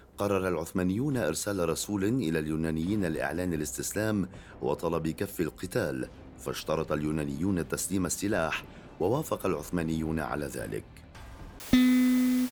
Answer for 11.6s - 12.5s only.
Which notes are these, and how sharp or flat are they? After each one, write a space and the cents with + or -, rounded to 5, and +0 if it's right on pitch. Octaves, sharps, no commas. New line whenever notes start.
B3 +35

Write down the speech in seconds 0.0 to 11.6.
قرر العثمانيون إرسال رسول إلى اليونانيين لإعلان الاستسلام وطلب كف القتال فاشترط اليونانيون تسليم السلاح ووافق العثمانيون على ذلك.